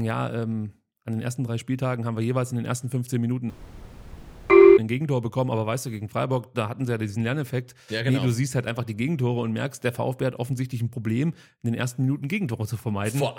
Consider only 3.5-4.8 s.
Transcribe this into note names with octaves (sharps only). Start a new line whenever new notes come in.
F4 G4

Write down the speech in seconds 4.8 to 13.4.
ein Gegentor bekommen, aber weißt du, gegen Freiburg, da hatten sie ja diesen Lerneffekt. Ja, genau. Nee, du siehst halt einfach die Gegentore und merkst, der VfB hat offensichtlich ein Problem, in den ersten Minuten Gegentore zu vermeiden. Vor